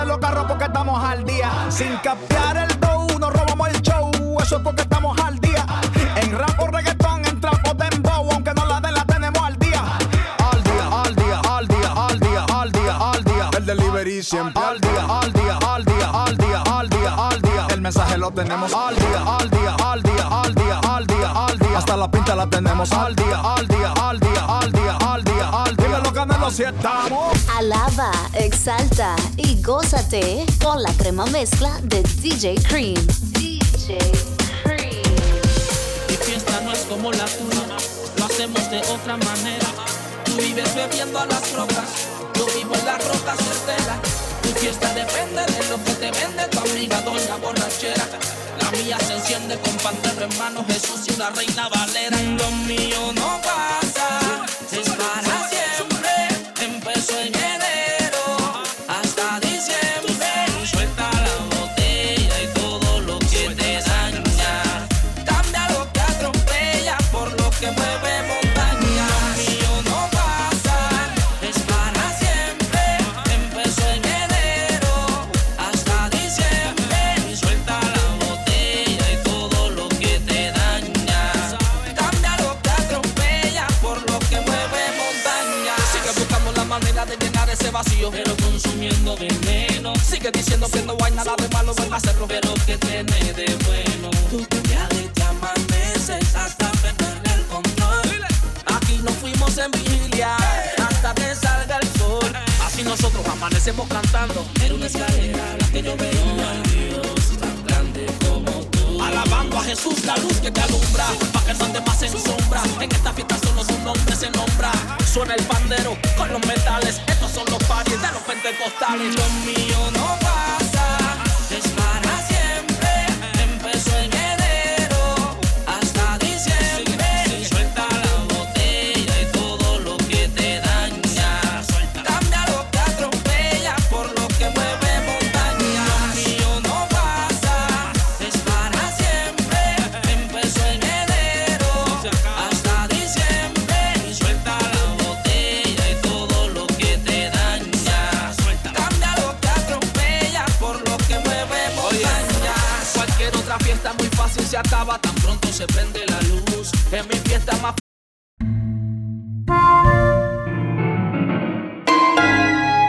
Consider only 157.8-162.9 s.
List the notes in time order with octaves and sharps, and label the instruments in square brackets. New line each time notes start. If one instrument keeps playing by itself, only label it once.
[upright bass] A2
[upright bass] D3 [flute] F4
[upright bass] A#2 F3 [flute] D5
[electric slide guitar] A#2 D3 E3 F3 F4
B2 E3 F#4 A4
A2 F#3
D3 E3 G3 C#4 D#4
F#3 A3 C4 D4 D#4 F4
D#4 E4 B4 C#5 D#5
[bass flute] D#4 [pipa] E4 C6
[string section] G#1 C#3 B6 [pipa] F5 [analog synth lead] G#5